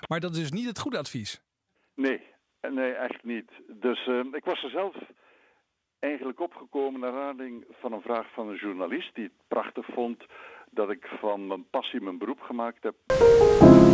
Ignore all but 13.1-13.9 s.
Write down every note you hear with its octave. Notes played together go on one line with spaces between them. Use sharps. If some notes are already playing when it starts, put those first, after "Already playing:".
Already playing: C5
A#4
G#4
C#3 F3 G#3 C4 E4 G#4